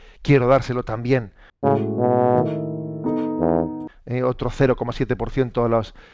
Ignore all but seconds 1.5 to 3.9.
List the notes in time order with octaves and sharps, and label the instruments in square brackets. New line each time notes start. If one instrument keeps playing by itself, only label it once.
[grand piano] A2 G#3 C#4 F#4 A4 [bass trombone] C#3
[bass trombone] B2
[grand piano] D#3 A3 E4 A4 D#5
B3 D#4 A4 D#5
[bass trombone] E2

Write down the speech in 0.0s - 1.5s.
quiero dárselo también